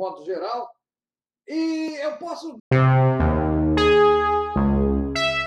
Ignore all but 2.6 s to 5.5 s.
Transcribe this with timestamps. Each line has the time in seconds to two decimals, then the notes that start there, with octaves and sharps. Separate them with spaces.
2.71 C3
3.20 D#2
3.77 G#4
4.56 C#2
5.15 E5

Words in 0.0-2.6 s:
modo geral. E eu posso.